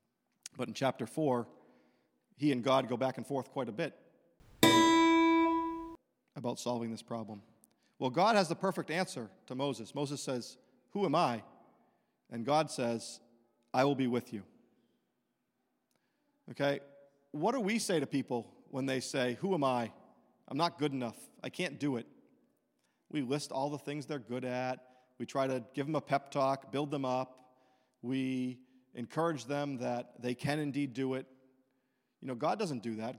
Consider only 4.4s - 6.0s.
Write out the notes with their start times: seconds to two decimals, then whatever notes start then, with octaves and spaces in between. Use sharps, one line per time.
4.63 E4